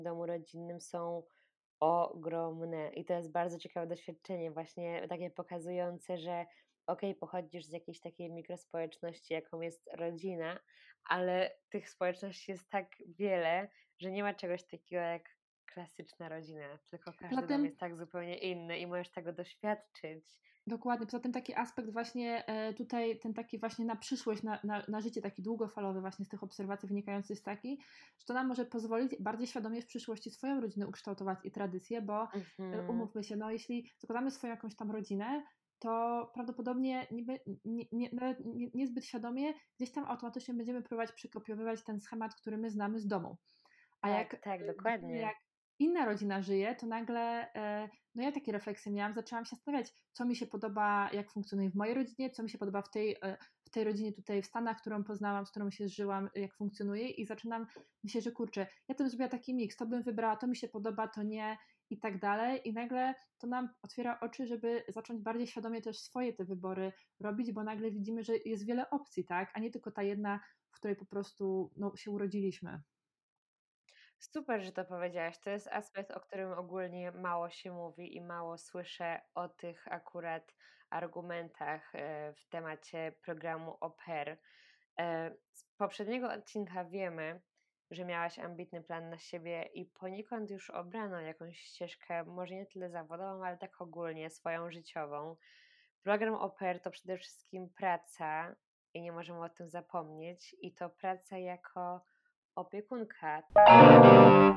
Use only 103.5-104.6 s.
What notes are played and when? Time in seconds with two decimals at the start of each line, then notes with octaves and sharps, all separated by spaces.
103.56 D#5 G#5
103.68 B2 A#3 C#5 A#5
103.79 D3 D#3 D4 C5
104.04 G2 G3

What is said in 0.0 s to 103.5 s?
domu rodzinnym są ogromne. I to jest bardzo ciekawe doświadczenie, właśnie takie pokazujące, że okej, pochodzisz z jakiejś takiej mikrospołeczności, jaką jest rodzina, ale tych społeczności jest tak wiele, że nie ma czegoś takiego jak klasyczna rodzina, tylko każdy Zatem, dom jest tak zupełnie inny i możesz tego doświadczyć. Dokładnie, poza tym taki aspekt właśnie e, tutaj, ten taki właśnie na przyszłość, na, na, na życie taki długofalowy właśnie z tych obserwacji wynikający jest taki, że to nam może pozwolić bardziej świadomie w przyszłości swoją rodzinę ukształtować i tradycje, bo e, mhm. umówmy się, no jeśli zakładamy swoją jakąś tam rodzinę, to prawdopodobnie nie, nie, nie, niezbyt świadomie gdzieś tam automatycznie będziemy próbować przekopiowywać ten schemat, który my znamy z domu. A tak, jak, tak, dokładnie. Jak inna rodzina żyje, to nagle, e, no ja takie refleksje miałam, zaczęłam się zastanawiać, co mi się podoba, jak funkcjonuje w mojej rodzinie, co mi się podoba w tej, e, w tej rodzinie tutaj w Stanach, którą poznałam, z którą się zżyłam, jak funkcjonuje i zaczynam myśleć, że kurczę, ja to bym zrobiła taki miks, to bym wybrała, to mi się podoba, to nie i tak dalej i nagle to nam otwiera oczy, żeby zacząć bardziej świadomie też swoje te wybory robić, bo nagle widzimy, że jest wiele opcji, tak, a nie tylko ta jedna, w której po prostu no, się urodziliśmy. Super, że to powiedziałaś. To jest aspekt, o którym ogólnie mało się mówi i mało słyszę o tych akurat argumentach e, w temacie programu OPER. E, z poprzedniego odcinka wiemy, że miałaś ambitny plan na siebie i poniekąd już obrano jakąś ścieżkę, może nie tyle zawodową, ale tak ogólnie swoją życiową. Program OPER to przede wszystkim praca i nie możemy o tym zapomnieć, i to praca jako opiekunka tak,